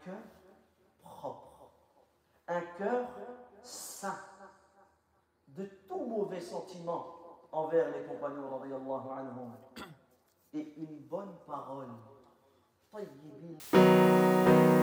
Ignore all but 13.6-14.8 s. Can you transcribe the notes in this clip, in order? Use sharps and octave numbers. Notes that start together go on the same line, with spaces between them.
D#3 F#3 B3 D#4
D#3 F#3 B3 D#4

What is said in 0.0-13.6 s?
cœur propre, un cœur saint, de tout mauvais sentiment envers les compagnons, et une bonne parole